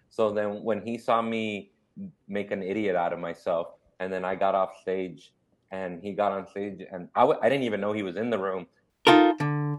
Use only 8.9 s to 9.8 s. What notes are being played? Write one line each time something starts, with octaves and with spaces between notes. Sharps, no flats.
D#4 F4 A4 A#4
D3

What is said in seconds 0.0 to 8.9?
So then when he saw me make an idiot out of myself, and then I got off stage and he got on stage and I w- I didn't even know he was in the room.